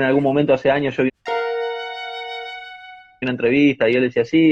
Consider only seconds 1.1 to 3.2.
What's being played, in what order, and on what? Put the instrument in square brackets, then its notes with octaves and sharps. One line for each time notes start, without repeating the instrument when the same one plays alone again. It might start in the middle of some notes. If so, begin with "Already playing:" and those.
[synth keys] A#4 F5 A#5 [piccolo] F#5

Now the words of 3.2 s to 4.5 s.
una entrevista y él decía, sí,